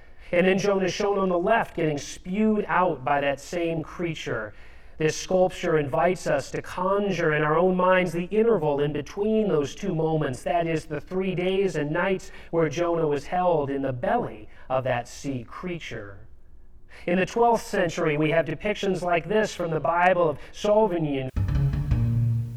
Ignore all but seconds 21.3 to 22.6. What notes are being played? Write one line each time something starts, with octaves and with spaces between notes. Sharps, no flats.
G2
D3
C#3
D3
A#2